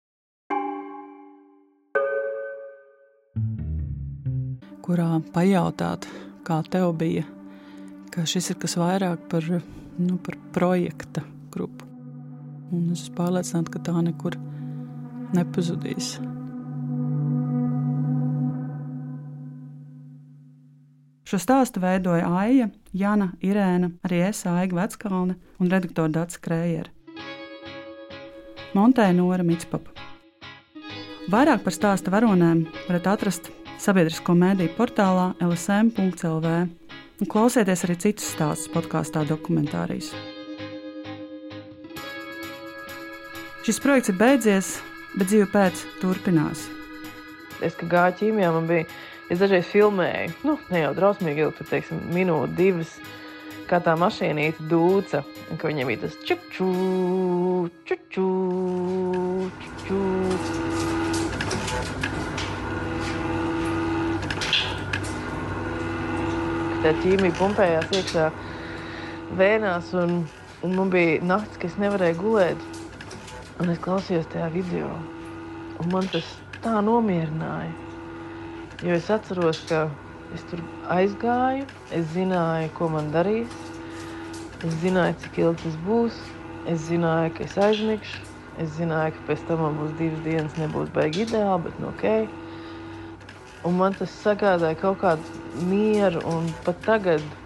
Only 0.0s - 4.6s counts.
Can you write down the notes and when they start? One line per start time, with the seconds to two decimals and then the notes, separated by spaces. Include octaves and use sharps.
0.50 D4 G4 G#5 C6
1.95 G#4 A4 C#5
3.36 A2
3.58 D#2
3.79 C#2
4.26 C3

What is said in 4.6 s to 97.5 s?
kurā pajautāt, kā tev bija, ka šis ir kas vairāk par, nu, par projekta grupu. Un es esmu pārliecināta, ka tā nekur nepazudīs. Šo stāstu veidoja Aija, Jana, Irēna, arī es, Aiga Veckalne un redaktore Dārsa Krējera. Montēja Nora Mitspapa. Vairāk par stāstu varonēm varat atrast sabiedrisko mēdīju portālā lsm.lv un klausieties arī citus stāstus podkāstā dokumentārijas. Šis projekts ir beidzies, bet dzīve pēc turpinās. Es kā gāju ķīmijā, man bija Es dažreiz filmēju, nu, ne jau drausmīgi ilgi, bet, teiksim, minūti, divas, kā tā mašīnīte dūca, ka viņam ir tas čuču, čuču, čuču. Tā ķīmija pumpējās iekšā vēnās, un, un man bija naktis, ka es nevarēju gulēt. Un es klausījos tajā video, un man tas tā nomierināja. Jo es atceros, ka es tur aizgāju, es zināju, ko man darīs. Es zināju, cik ilgi tas būs. Es zināju, ka es aizmigšu. Es zināju, ka pēc tam man būs divas dienas, nebūs baigi ideāli, bet nu ok. Un man tas sagādāja kaut kādu mieru, un pat tagad